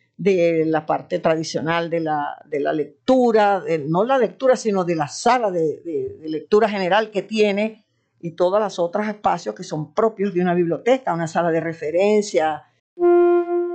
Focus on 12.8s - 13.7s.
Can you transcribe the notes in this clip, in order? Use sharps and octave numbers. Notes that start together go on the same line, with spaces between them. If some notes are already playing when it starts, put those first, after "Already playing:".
F4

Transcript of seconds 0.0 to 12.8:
de la parte tradicional de la, de la lectura, no la lectura, sino de la sala de, de, lectura general que tiene y todos los otros espacios que son propios de una biblioteca, una sala de referencia,